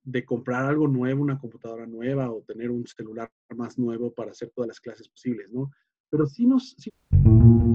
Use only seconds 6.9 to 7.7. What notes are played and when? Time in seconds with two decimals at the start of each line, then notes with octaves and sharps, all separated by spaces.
7.13 F#1
7.25 A2
7.40 A#2
7.60 A#2